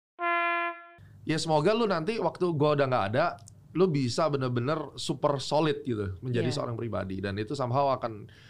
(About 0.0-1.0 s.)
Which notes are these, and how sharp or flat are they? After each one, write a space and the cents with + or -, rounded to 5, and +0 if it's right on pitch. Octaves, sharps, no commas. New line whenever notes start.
F4 -35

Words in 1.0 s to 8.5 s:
ya semoga lu nanti waktu gua udah nggak ada, lu bisa bener-bener super solid gitu menjadi Iya. seorang pribadi dan itu somehow akan